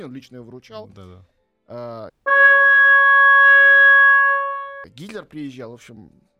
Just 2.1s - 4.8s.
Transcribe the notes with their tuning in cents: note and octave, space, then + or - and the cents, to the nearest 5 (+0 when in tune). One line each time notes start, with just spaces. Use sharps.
C#5 +0